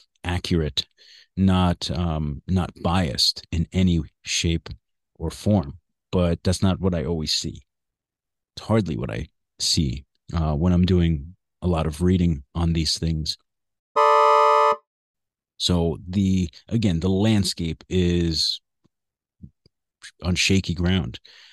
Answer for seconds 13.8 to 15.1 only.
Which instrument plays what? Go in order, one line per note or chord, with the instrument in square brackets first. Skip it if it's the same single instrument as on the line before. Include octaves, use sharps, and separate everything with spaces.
[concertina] A4 D5 B5 C6 D#6